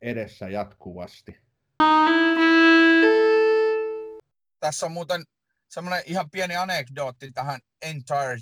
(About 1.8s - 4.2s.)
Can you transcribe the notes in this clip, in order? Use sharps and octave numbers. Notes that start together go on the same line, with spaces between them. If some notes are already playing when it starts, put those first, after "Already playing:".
Already playing: D#4
E4
E4
A4